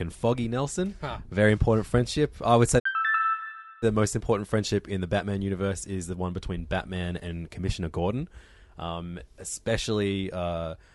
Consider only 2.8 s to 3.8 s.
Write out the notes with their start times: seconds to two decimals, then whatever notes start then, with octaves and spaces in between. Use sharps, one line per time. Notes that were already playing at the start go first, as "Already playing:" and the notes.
2.85 G6
2.95 E6
3.05 A6
3.14 E6